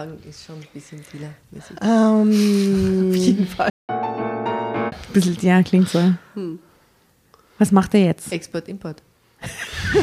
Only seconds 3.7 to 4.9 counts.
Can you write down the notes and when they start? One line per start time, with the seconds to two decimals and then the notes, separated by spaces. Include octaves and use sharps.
3.89 A#2 A3 F#5
4.03 A5
4.18 A#2 A3
4.45 A#2 A3 A#5
4.74 A#2 A3